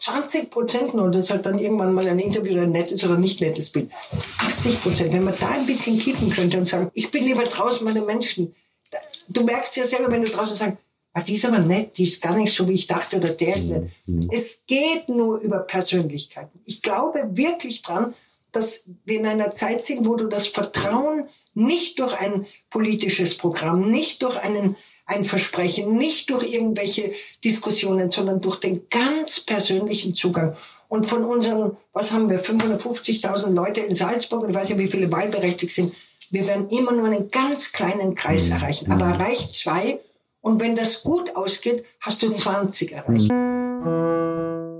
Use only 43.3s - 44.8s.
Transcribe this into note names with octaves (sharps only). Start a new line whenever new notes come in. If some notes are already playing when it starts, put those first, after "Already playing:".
Already playing: B3
E3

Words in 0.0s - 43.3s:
20 Prozent nur, das hat dann irgendwann mal ein Interview oder ein nettes oder nicht nettes Bild. 80 Prozent, wenn man da ein bisschen kippen könnte und sagen, ich bin lieber draußen meine Menschen. Du merkst ja selber, wenn du draußen sagst, ah, die ist aber nett, die ist gar nicht so, wie ich dachte, oder der ist nett. Mhm. Es geht nur über Persönlichkeiten. Ich glaube wirklich dran, dass wir in einer Zeit sind, wo du das Vertrauen nicht durch ein politisches Programm, nicht durch einen, ein Versprechen, nicht durch irgendwelche Diskussionen, sondern durch den ganz persönlichen Zugang. Und von unseren, was haben wir, 550.000 Leute in Salzburg, und ich weiß nicht, wie viele wahlberechtigt sind, wir werden immer nur einen ganz kleinen Kreis mhm. erreichen, aber mhm. erreicht zwei. Und wenn das gut ausgeht, hast du 20 erreicht.